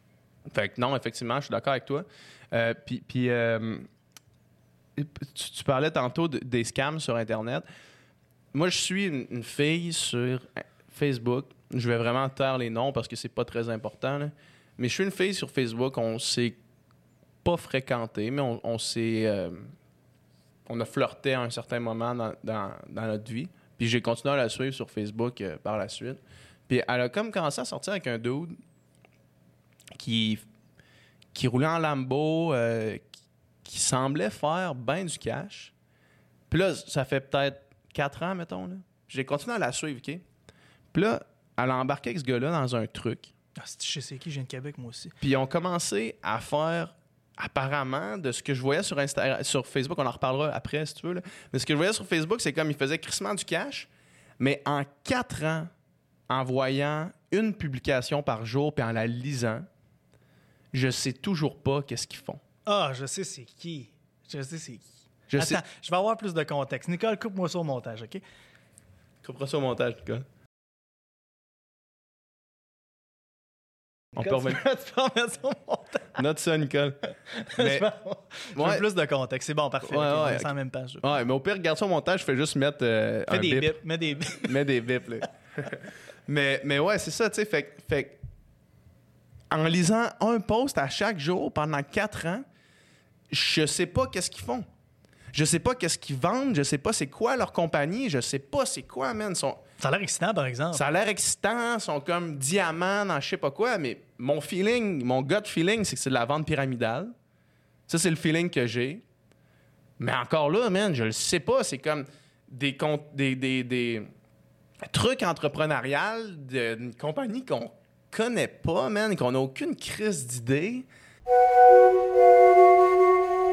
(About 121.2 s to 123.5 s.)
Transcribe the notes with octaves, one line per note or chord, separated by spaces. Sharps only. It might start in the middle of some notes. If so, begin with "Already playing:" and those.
B4 F#5
B4
F#4
F#4
B4 F5
F#4
F#4
F#4
F#4
F#4